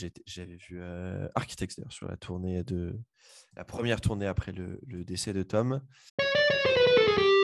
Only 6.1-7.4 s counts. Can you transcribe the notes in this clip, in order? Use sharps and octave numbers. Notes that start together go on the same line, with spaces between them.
C#5
D5
C#5
C5
B4
B4
A4
G#4
G4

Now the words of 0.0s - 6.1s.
j'avais vu euh, Architects sur la tournée de la première tournée après le, le décès de Tom.